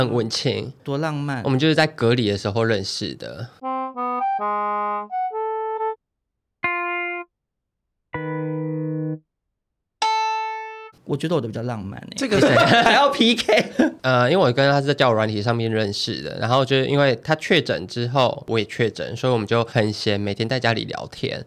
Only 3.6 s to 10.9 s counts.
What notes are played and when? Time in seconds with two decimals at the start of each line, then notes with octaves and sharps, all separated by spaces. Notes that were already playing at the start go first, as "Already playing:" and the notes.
3.63 C4
3.96 B3
4.20 G5
4.40 G#3
5.12 F#5
5.33 A4
5.79 A4
6.64 F4
8.14 D#3 B4 B5
10.02 A4